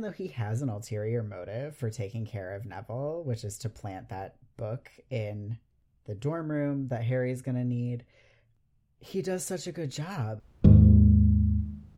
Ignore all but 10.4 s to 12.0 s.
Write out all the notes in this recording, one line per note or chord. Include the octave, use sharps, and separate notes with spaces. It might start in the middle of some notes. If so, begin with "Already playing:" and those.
D#2 G#2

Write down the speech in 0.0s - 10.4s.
though he has an ulterior motive for taking care of Neville, which is to plant that book in the dorm room that Harry's gonna need, he does such a good job